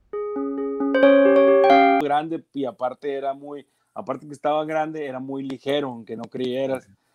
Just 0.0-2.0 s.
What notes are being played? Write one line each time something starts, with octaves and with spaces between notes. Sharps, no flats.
G#4
C#4
G#4
C#4
C5
C#4 C#5
G4
C#5
G4
G5
C#4 F5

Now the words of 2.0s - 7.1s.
grande y aparte era muy, aparte que estaba grande, era muy ligero, aunque no creyeras,